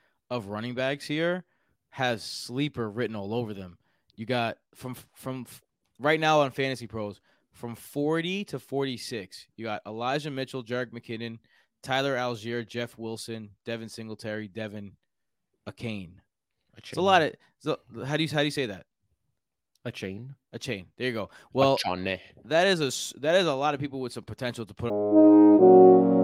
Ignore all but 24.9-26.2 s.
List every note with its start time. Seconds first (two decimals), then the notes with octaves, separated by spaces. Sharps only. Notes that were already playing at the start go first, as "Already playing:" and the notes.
Already playing: G#2 G#3
25.12 D#4
25.58 A#2 F#3 C#4 F#4